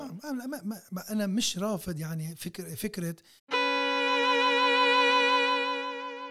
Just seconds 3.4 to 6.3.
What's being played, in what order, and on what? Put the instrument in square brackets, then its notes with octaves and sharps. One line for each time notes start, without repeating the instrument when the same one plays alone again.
[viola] C#4 B4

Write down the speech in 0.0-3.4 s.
نعم. أنا, ما أنا مش رافض يعني فكر فكرة